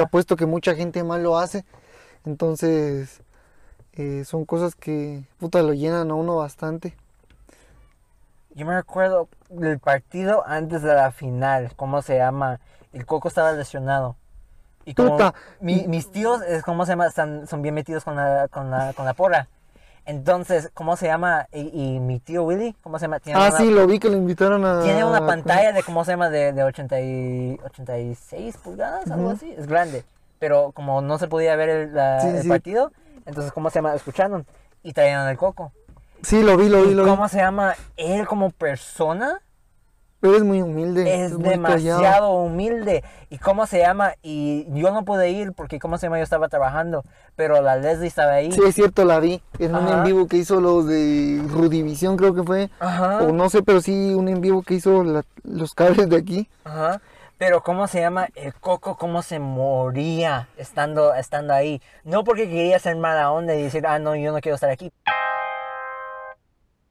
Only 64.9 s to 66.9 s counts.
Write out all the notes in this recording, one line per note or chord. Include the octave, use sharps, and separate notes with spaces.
C5 D#5 E5 G5 G#5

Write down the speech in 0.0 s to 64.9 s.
yo apuesto que mucha gente más lo hace. Entonces, eh, son cosas que, puta, lo llenan a uno bastante. Yo me recuerdo del partido antes de la final, ¿cómo se llama? El Coco estaba lesionado. Y como mi- mis tíos, es, ¿cómo se llama? Están, son bien metidos con la, con la, con la porra. Entonces, ¿cómo se llama? Y, y mi tío Willy, ¿cómo se llama? Tiene Ah, una, sí, lo vi que lo invitaron a... tiene una pantalla de, ¿cómo se llama? De, de 80 y- 86 pulgadas, algo así. Es grande. Pero como no se podía ver el, la- Sí, el sí. partido, entonces, ¿cómo se llama? Escucharon. Y traían el Coco. Sí, lo vi, lo vi, ¿Y lo vi. ¿Cómo se llama? Él como persona Pero es muy humilde. es demasiado humilde. ¿Y cómo se llama? Y yo no pude ir porque, ¿cómo se llama? Yo estaba trabajando, pero la Leslie estaba ahí. Sí, es cierto, la vi. En un en vivo que hizo los de Rudivisión, creo que fue. Ajá. O no sé, pero sí, un en vivo que hizo la- los cables de aquí. Ajá. Pero ¿cómo se llama? El Coco, ¿cómo se moría estando, estando ahí? No porque quería ser mala onda y decir, ah, no, yo no quiero estar aquí,